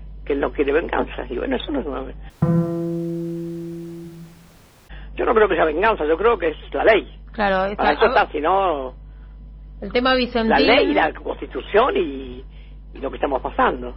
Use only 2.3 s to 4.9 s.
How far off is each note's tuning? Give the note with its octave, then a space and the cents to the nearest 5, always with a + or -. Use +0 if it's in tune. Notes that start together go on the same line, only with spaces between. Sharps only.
E3 +40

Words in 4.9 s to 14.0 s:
Yo no creo que sea venganza, yo creo que es la ley. Claro, Para eso está, si no... El tema Vicentín... La ley, la constitución y, y lo que estamos pasando.